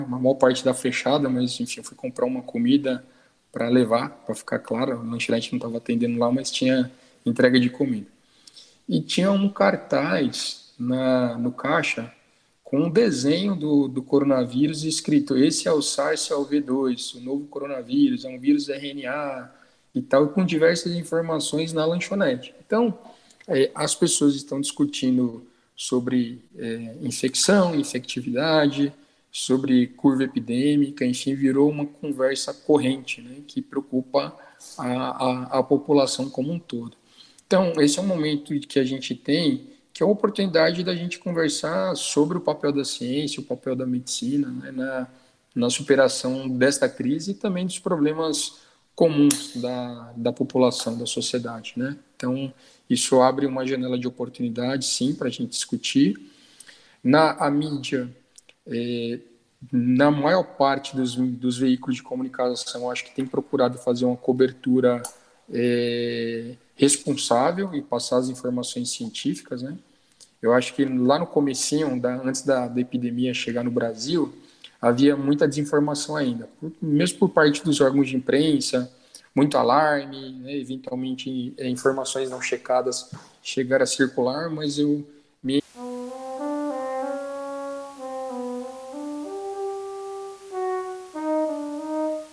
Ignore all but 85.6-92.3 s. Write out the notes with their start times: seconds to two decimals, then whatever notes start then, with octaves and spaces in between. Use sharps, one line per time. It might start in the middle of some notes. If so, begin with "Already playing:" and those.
85.76 B3
86.08 C4
86.39 D4
86.71 C4
87.03 C#4
87.98 C4
88.30 B3
88.61 C4
88.93 D4
89.24 G4
89.56 G4
90.52 F#4
91.15 D#4
91.47 D4
91.78 D#4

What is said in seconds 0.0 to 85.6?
Uma maior parte da fechada, mas enfim, eu fui comprar uma comida para levar, para ficar claro, a lanchonete não estava atendendo lá, mas tinha entrega de comida. E tinha um cartaz na, no caixa com um desenho do, do coronavírus escrito: esse é o SARS-CoV-2, o novo coronavírus, é um vírus RNA e tal, com diversas informações na lanchonete. Então, é, as pessoas estão discutindo sobre é, infecção, infectividade, sobre curva epidêmica, enfim, virou uma conversa corrente, né, que preocupa a, a, a, população como um todo. Então, esse é um momento que a gente tem, que é a oportunidade da gente conversar sobre o papel da ciência, o papel da medicina, né, na, na superação desta crise e também dos problemas comuns da, da população, da sociedade, né? Então, isso abre uma janela de oportunidade, sim, para a gente discutir. Na a mídia, é, na maior parte dos, dos veículos de comunicação, acho que tem procurado fazer uma cobertura é, responsável e passar as informações científicas, né? Eu acho que lá no comecinho, da, antes da, da epidemia chegar no Brasil, havia muita desinformação ainda, mesmo por parte dos órgãos de imprensa, muito alarme, né, eventualmente é, informações não checadas chegar a circular, mas eu, minha